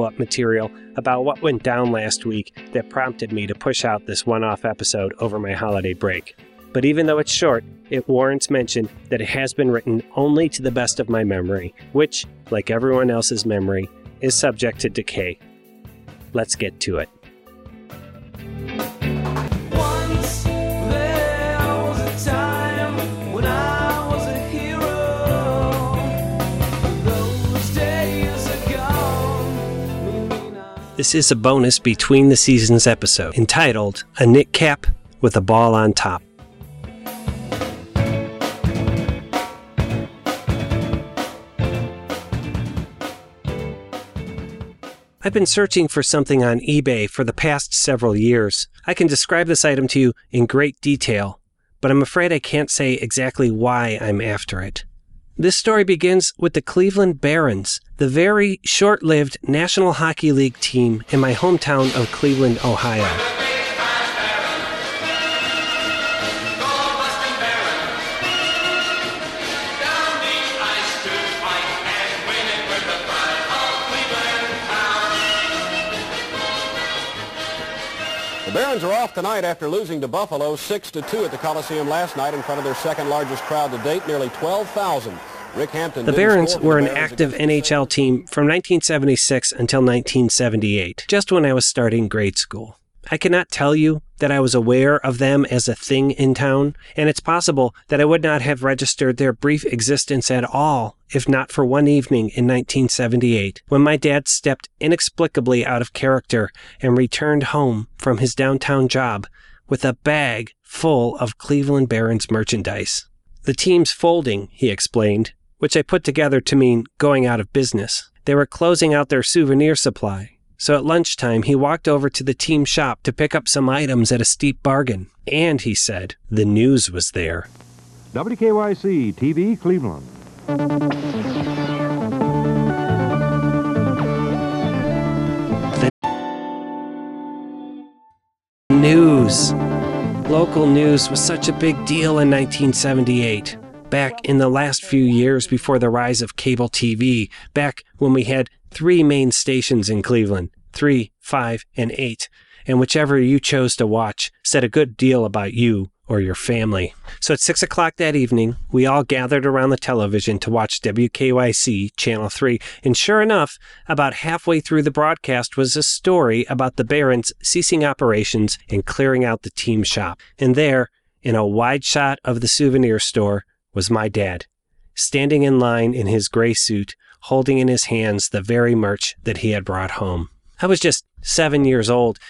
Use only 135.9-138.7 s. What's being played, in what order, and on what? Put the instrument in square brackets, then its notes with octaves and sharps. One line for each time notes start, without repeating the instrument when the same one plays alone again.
[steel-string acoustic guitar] F3 E4 F#4 [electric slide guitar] B3 D4 [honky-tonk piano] A5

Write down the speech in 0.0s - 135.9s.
up material about what went down last week that prompted me to push out this one off episode over my holiday break. But even though it's short, it warrants mention that it has been written only to the best of my memory, which, like everyone else's memory, is subject to decay. Let's get to it. This is a bonus between the seasons episode entitled A Knit Cap with a Ball on Top. I've been searching for something on eBay for the past several years. I can describe this item to you in great detail, but I'm afraid I can't say exactly why I'm after it. This story begins with the Cleveland Barons, the very short lived National Hockey League team in my hometown of Cleveland, Ohio. Barons are off tonight after losing to Buffalo 6 to 2 at the Coliseum last night in front of their second largest crowd to date, nearly 12,000. Rick Hampton. The Barons were an Barons active NHL team from 1976 until 1978, just when I was starting grade school. I cannot tell you that I was aware of them as a thing in town, and it's possible that I would not have registered their brief existence at all if not for one evening in 1978 when my dad stepped inexplicably out of character and returned home from his downtown job with a bag full of Cleveland Barons merchandise. The team's folding, he explained, which I put together to mean going out of business. They were closing out their souvenir supply. So at lunchtime, he walked over to the team shop to pick up some items at a steep bargain. And he said, the news was there. WKYC TV Cleveland. The